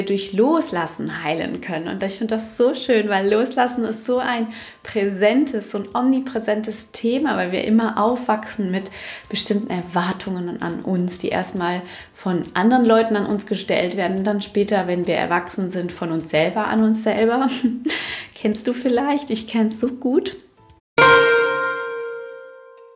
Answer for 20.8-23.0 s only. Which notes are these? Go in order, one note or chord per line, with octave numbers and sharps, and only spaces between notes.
A#4 C5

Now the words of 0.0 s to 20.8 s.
durch Loslassen heilen können. Und ich finde das so schön, weil Loslassen ist so ein präsentes, so ein omnipräsentes Thema, weil wir immer aufwachsen mit bestimmten Erwartungen an uns, die erstmal von anderen Leuten an uns gestellt werden, dann später, wenn wir erwachsen sind, von uns selber an uns selber. Kennst du vielleicht? Ich kenne es so gut.